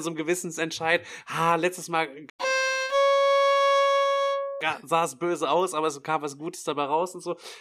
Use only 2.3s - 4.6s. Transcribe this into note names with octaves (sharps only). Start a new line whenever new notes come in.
C5
C#5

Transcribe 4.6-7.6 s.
sah es böse aus, aber es kam was Gutes dabei raus und so.